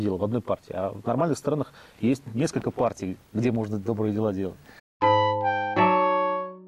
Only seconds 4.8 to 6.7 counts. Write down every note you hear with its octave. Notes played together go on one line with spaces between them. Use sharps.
G#2 A5 B5
G5
F#3 D#4 C#5 D5 E5 A5 D6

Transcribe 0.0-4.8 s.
дело, в одной партии. А в нормальных странах есть несколько партий, где можно добрые дела делать.